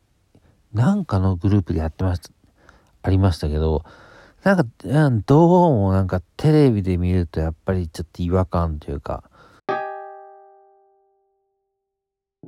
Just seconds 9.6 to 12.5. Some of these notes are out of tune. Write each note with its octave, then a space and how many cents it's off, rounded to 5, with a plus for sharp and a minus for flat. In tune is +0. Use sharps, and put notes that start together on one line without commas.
G4 +0 D#5 +0 G#5 +0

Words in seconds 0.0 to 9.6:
なんかのグループでやってました、ありましたけど、なんか、どうもなんかテレビで見るとやっぱりちょっと違和感というか、